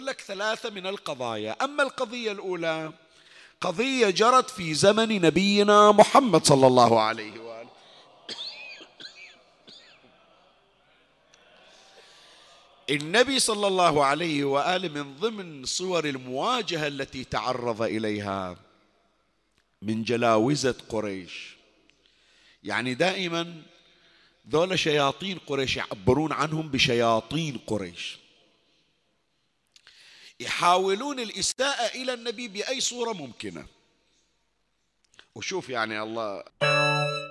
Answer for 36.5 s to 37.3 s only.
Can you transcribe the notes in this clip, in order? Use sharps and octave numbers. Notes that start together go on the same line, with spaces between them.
D3 C#5 D5 E6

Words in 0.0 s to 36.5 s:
لك ثلاثة من القضايا. أما القضية الأولى قضية جرت في زمن نبينا محمد صلى الله عليه وآله. النبي صلى الله عليه وآله من ضمن صور المواجهة التي تعرض إليها من جلاوزة قريش. يعني دائما ذولا شياطين قريش يعبرون عنهم بشياطين قريش. يحاولون الإساءة إلى النبي بأي صورة ممكنة. وشوف يعني الله